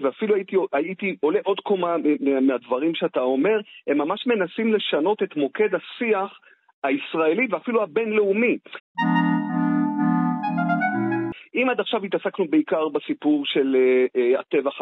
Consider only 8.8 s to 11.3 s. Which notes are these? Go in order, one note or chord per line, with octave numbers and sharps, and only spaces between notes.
F3 G#3 B3 D4 A#5
A#5
F3 G#3 B3 D4
F3 G#3 B3 D4
F3 G#3 B3 D4 G#5
F5
F5
F#5
B2 G#3 C#4 E4
G#5